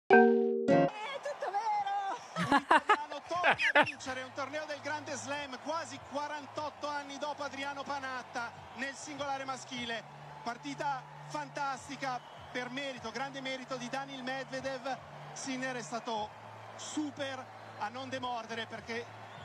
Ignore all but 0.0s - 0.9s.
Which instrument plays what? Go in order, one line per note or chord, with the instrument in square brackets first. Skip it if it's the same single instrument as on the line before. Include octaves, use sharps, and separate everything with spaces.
[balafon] A#3 F#5 [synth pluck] G4 A#4
[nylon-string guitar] D#3 F3 C#4